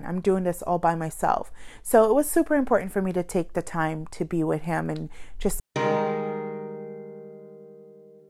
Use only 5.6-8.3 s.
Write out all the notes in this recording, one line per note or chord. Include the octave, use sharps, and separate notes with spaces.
D#3 G3 G#3 A#4